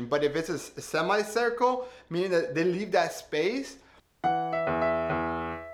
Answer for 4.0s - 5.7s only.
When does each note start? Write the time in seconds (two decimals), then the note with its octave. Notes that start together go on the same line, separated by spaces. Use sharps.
4.24 E3 F#5
4.53 E5
4.67 E2
4.81 E5
5.10 E2